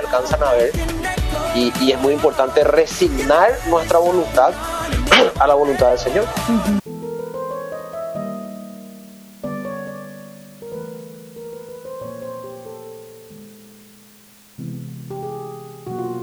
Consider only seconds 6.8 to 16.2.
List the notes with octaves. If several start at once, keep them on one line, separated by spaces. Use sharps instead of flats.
E3 G#3 B3 A4
A#4
B4
C5
C#5
D#5
E5
D#3 G3 A#3 D#5
D3 G3 B3 D5
C#5
D5
A#4
E3 A3 B4
A#4
B4
B4
C5
A#2 F3 A#3 C#5
C5
G4
A4
D#3 G#3 B3
C3 E3 G#3 B3
G4
G#4
B2 F#3 A#3 F#4
F4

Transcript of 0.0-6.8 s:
alcanzan a ver. Y, es muy importante resignar nuestra voluntad a la voluntad del Señor,